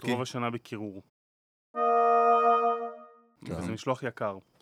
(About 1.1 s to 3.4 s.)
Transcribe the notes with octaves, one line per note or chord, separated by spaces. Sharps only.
A#3 D#5